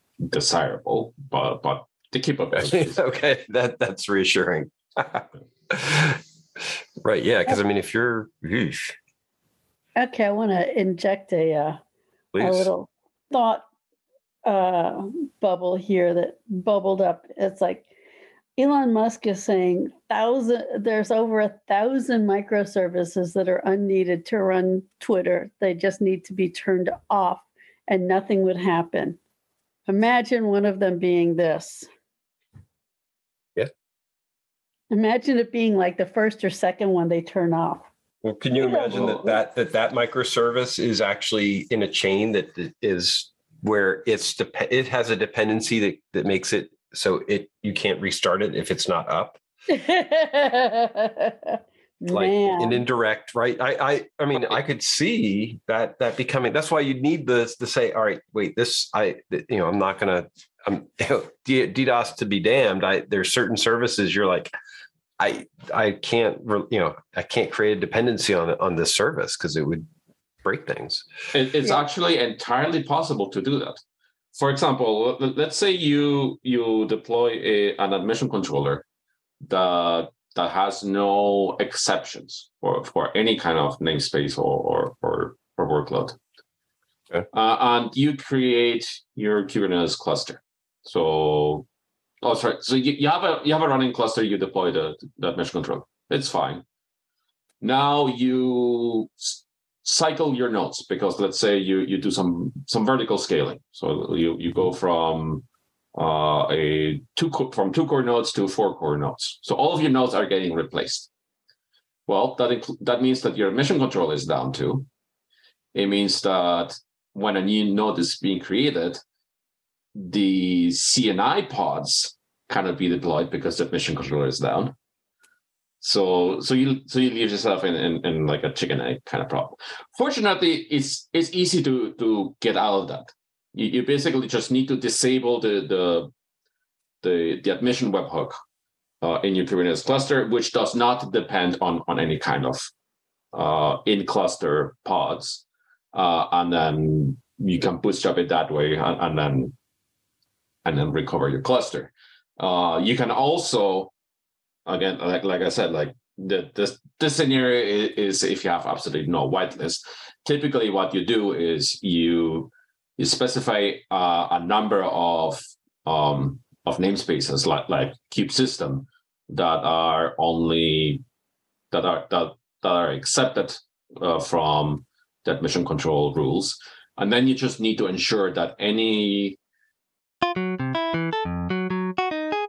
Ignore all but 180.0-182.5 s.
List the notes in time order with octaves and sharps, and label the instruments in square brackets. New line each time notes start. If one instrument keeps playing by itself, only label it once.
[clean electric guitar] F4
F#3
C3
E4
E3
A4
F2
F#3
F#3
F#4
D#4
G#4